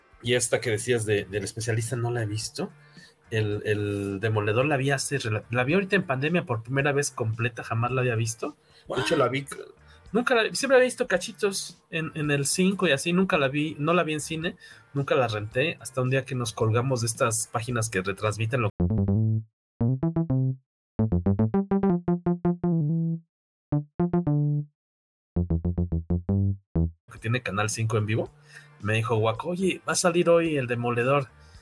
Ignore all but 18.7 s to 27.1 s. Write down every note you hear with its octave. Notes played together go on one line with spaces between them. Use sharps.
F2
A2
G2
G2
A2
A#2
C3
E3
E3
C3
A2
F2
G2
A2
G3
G3
G3
F3
F3
F3
F3
F3
E3
D3
E3
D3
F3
F3
D3
F2
E2
F2
F2
E2
F2
G2
E2